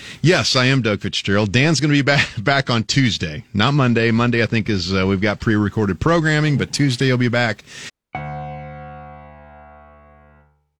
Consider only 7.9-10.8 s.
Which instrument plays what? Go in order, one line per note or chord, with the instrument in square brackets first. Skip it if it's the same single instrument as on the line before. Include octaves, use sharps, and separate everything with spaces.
[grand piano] D2 [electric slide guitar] C5 F#5